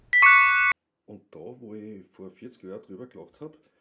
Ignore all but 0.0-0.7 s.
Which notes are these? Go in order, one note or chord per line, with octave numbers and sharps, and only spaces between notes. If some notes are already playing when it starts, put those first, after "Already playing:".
B6
C#6 D6 F#6 C#7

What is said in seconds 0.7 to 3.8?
Und da, wo ich vor 40 Jahren drüber gelacht habe,